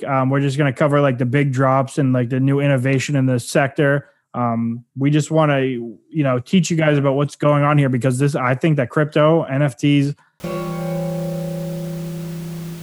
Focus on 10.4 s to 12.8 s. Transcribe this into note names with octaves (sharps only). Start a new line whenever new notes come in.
E3 G3 F4 C5 C#5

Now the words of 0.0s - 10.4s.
Um, we're just going to cover like the big drops and like the new innovation in the sector. Um, we just want to, you know, teach you guys about what's going on here because this, I think that crypto NFTs,